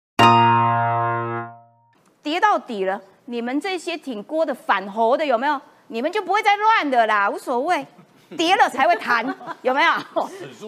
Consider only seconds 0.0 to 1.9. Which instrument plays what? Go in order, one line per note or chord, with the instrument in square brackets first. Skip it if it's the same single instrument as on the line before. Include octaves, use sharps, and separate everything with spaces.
[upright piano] A#2 [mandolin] A#5 D#6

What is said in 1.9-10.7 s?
跌到底了。你们这些挺锅的反猴的有没有？你们就不会再乱的啦，无所谓。跌了才会弹，有没有？